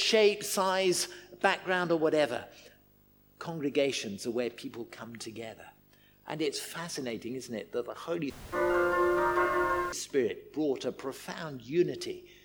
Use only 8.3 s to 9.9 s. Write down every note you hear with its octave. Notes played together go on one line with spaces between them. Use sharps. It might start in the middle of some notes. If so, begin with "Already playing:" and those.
F3 D4 B4
C5 F5
F4
D#4 A#4 D5
F4 C5 D#5 E5
C5 E5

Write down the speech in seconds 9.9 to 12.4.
Spirit brought a profound unity